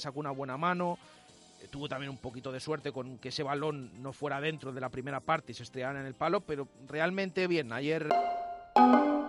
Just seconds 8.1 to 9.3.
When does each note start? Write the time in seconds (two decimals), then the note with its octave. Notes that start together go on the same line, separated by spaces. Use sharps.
8.11 F5
8.76 B3 G#5
8.93 D4